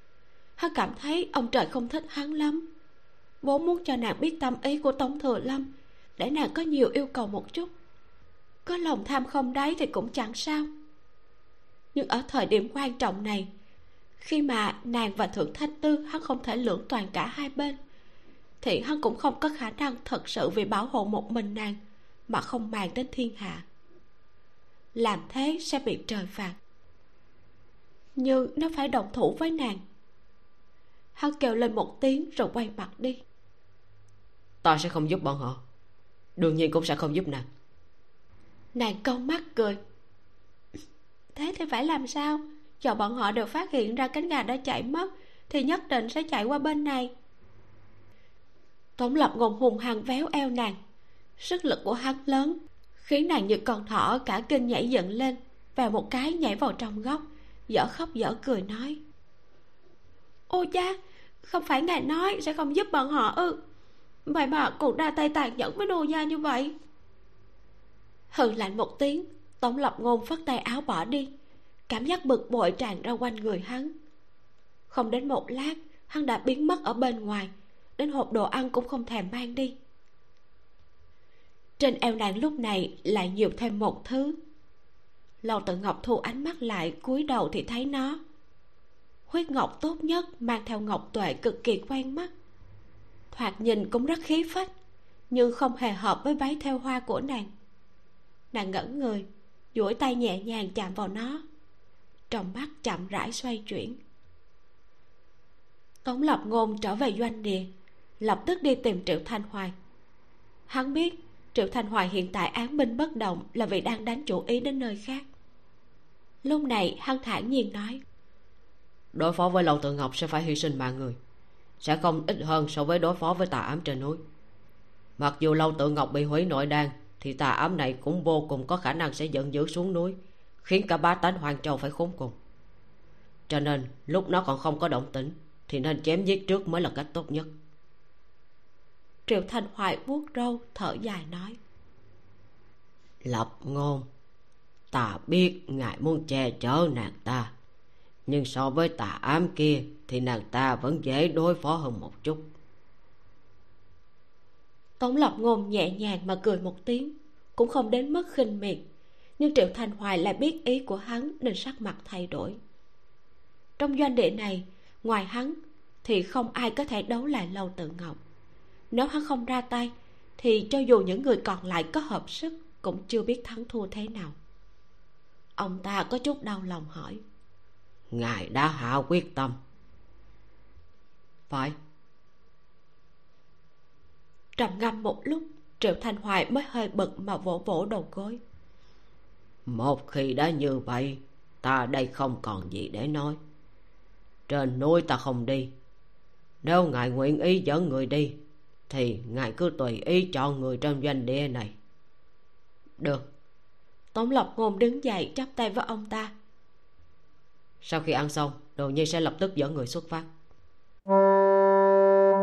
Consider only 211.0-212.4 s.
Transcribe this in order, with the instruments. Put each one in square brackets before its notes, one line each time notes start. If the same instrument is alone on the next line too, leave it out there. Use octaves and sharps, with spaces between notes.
[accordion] G3